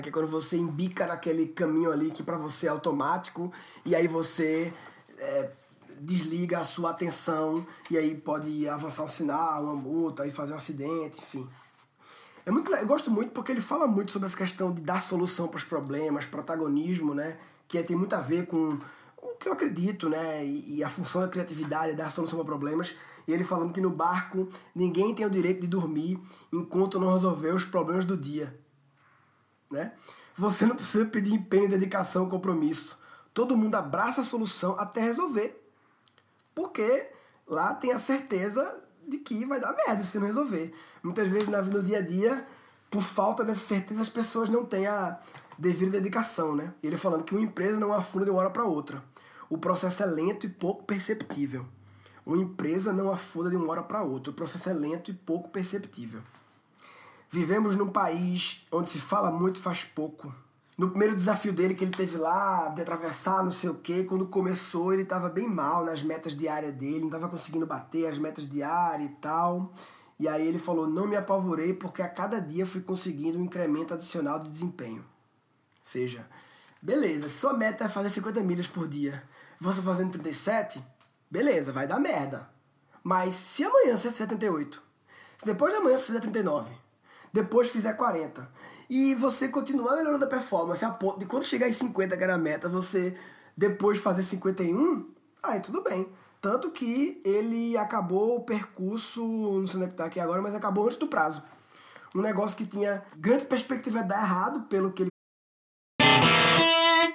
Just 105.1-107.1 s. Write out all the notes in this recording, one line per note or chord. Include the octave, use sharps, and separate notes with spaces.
C3 D4
E3 A#3
E4